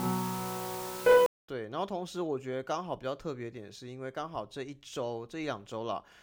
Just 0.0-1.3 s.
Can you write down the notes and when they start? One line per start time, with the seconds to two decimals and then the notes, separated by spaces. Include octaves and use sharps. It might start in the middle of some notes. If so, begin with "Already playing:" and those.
Already playing: B2 F#3 B3
1.06 B4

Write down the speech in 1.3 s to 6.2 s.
对，然后同时我觉得刚好比较特别点，是因为刚好这一周这一两周了，